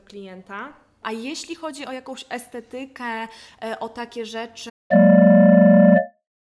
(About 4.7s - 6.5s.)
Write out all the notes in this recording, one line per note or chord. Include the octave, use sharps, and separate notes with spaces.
F#3 G#3 A#3 D5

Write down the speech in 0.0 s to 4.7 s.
klienta, a jeśli chodzi o jakąś estetykę, e, o takie rzeczy,